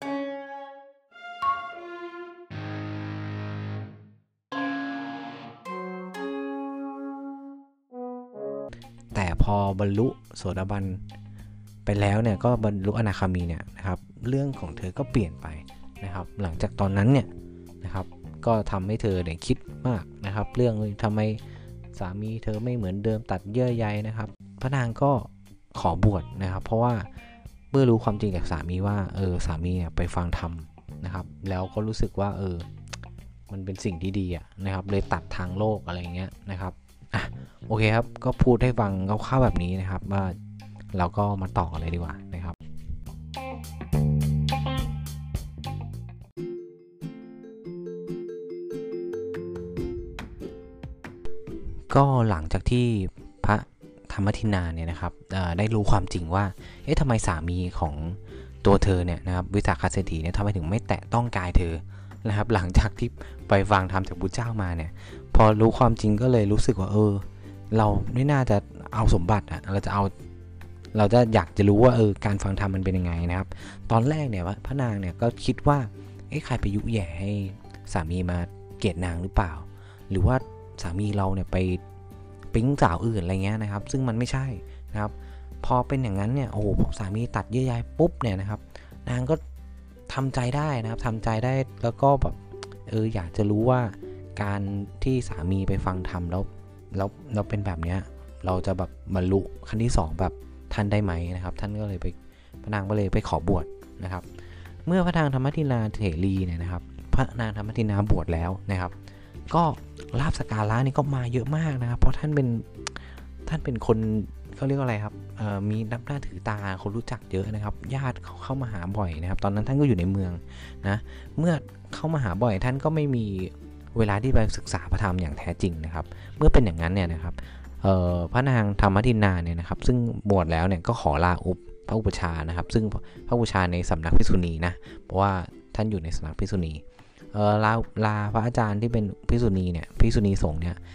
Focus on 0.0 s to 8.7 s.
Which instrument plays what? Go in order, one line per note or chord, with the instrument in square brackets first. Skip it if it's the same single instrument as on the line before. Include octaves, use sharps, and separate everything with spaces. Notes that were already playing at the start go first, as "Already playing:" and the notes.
[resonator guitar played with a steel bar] C#4
[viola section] F5
[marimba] C#6
[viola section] F4
[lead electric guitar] G#2 D#3
[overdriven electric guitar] A#2 D3 [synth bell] C#4 [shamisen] C5 [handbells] F5 G#6
[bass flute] F#3 [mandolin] C5
[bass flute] C#4 [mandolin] G#4
[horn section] B3
C#3 G#3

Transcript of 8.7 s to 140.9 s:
แต่พอบรรลุโสดาบันไปแล้วเนี่ยก็บรรลุอนาคามีเนี่ยนะครับเรื่องของเธอก็เปลี่ยนไปนะครับหลังจากตอนนั้นเนี่ยนะครับก็ทำให้เธอเนี่ยคิดมากนะครับเรื่องทำไมสามีเธอไม่เหมือนเดิมตัดเยื่อใยนะครับพระนางก็ขอบวชนะครับ เพราะว่าเมื่อรู้ความจริงจากสามีว่าเออสามีเนี่ยไปฟังธรรมนะครับ แล้วก็รู้สึกว่าเออมันเป็นสิ่งที่ดีอะนะครับ เลยตัดทางโลกอะไรเงี้ยนะครับอะโอเคครับก็พูดให้ฟังคร่าวๆแบบนี้นะครับ ว่าเราก็มาต่อกันเลยดีกว่านะครับก็หลังจากที่พระธรรมทินาเนี่ยนะครับได้รู้ความจริงว่าเอ๊ะทำไมสามีของตัวเธอเนี่ยนะครับวิสาขเศรษฐีเนี่ยทำไมถึงไม่แตะต้องกายเธอนะครับหลังจากที่ไปฟังธรรมจากพุทธเจ้ามาเนี่ยพอรู้ความจริงก็เลยรู้สึกว่าเออเราไม่น่าจะเอาสมบัติอะเราจะเอาเราจะอยากจะรู้ว่าเออการฟังธรรมมันเป็นยังไงนะครับตอนแรกเนี่ยพระนางเนี่ยก็คิดว่าเอ้ใครไปยุแย่ให้สามีมาเกลียดนางหรือเปล่าหรือว่าสามีเราเนี่ยไปปิ๊งสาวอื่นอะไรเงี้ยนะครับ ซึ่งมันไม่ใช่นะครับพอเป็นอย่างนั้นเนี่ยโอ้โหสามีตัดเยื่อใยปุ๊บเนี่ยนะครับนางก็ทำใจได้นะครับทำใจได้แล้วก็แบบเอออยากจะรู้ว่าการที่สามีไปฟังธรรมแล้วแล้วเราเป็นแบบเนี้ย เราจะแบบบรรลุขั้นที่ 2 แบบ ท่านได้ไหมนะครับ ท่านก็เลยไปพระนางก็เลยไปขอบวชนะครับเมื่อพระนางธรรมทินาเถรีเนี่ยนะครับพระนางธรรมทินาบวชแล้วนะครับก็ลาบสการะนี่ก็มาเยอะมากนะครับ เพราะท่านเป็นท่านเป็นคนเขาเรียกว่าอะไรครับมีนับหน้าถือตาคนรู้จักเยอะนะครับ ญาติเขาเข้ามาหาบ่อยนะครับ ตอนนั้นท่านก็อยู่ในเมืองนะเมื่อเข้ามาหาบ่อยท่านก็ไม่มีเวลาที่ไปศึกษาพระธรรมอย่างแท้จริงนะครับเมื่อเป็นอย่างนั้นเนี่ยนะครับพระนางธรรมทินาเนี่ยนะครับ ซึ่งบวชแล้วเนี่ยก็ขอลาอุปพระอุปชานะครับ ซึ่งพระอุปชาในสำนักพิษุณีนะเพราะว่าท่านอยู่ในสำนักพิษุณีลาลาพระอาจารย์ที่เป็นพิษุณีเนี่ยพิษุณีสงฆ์เนี่ย